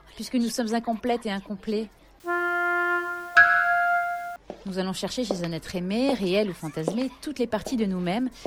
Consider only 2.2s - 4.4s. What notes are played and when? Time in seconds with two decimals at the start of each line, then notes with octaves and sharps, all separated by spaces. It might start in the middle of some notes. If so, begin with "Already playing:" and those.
2.27 F4
3.37 F5 E6 F#6 G#6